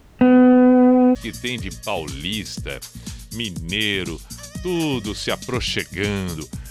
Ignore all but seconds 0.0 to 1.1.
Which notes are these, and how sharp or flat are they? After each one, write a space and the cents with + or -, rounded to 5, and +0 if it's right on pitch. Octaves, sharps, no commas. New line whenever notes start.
B3 +30